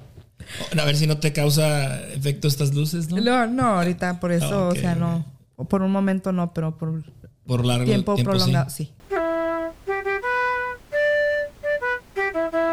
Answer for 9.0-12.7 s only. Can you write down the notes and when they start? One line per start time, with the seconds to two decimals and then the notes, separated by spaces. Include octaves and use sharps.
9.10 G4
9.16 E4
9.87 G4
10.04 G4
10.22 B4
10.92 D5
11.63 D5
11.80 B4
12.16 G4
12.33 E4
12.51 E4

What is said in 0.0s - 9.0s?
A ver si no te causa efecto estas luces, ¿no? No, no, ahorita por eso, o sea, no. Por un momento no, pero por... Por largo Tiempo tiempo, prolongado, sí.